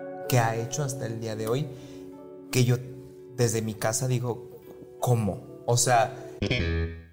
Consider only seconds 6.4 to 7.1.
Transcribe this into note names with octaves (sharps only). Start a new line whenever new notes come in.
G2
B2
E2